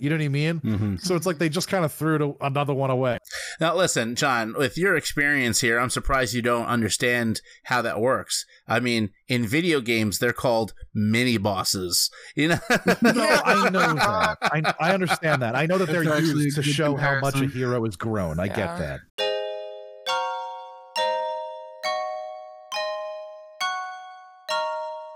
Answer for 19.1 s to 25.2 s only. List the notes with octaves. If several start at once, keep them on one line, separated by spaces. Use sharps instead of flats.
G#4 C5 D#5 G#5
C5 F#5 A#5 C#6 F6
C5 D#5 A#5
D#5 F#5 C#6
D#5 G#5 C6
F#5 C#6 F#6
D#5 A#5 C#6 F6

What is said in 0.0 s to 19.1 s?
You know what I mean? Mm-hmm. So it's like they just kind of threw to another one away. Now, listen, John, with your experience here, I'm surprised you don't understand how that works. I mean, in video games, they're called mini bosses. You know? No, I know that. I, I understand that. I know that they're used to good show how much a hero has grown. I Yeah. get that.